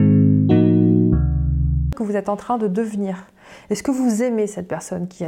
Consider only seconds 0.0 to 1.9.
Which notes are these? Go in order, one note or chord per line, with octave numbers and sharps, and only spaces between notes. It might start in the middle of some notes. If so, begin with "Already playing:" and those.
Already playing: G#2 D#3 G#3 C4
A2 F3 A#3 D#4 F#4
C#2 C3 D#3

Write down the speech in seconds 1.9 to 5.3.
que vous êtes en train de devenir. Est-ce que vous aimez cette personne